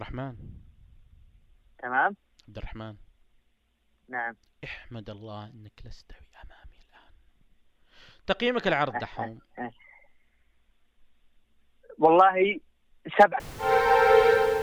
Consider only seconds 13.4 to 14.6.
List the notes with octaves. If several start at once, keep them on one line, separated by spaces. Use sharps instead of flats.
A4 A#4 C5 G5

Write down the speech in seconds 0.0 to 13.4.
الرحمن. تمام؟ عبد الرحمن. نعم. احمد الله إنك لست امامي الآن. تقييمك العرض دحوم. والله سبعة